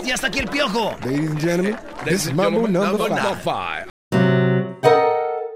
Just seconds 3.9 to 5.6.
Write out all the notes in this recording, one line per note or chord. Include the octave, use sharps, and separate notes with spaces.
C3 F#3
A4 A#4 D#5 F#5 G5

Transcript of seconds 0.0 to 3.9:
Ya está aquí el piojo. Ladies and gentlemen, this is Mambo number five.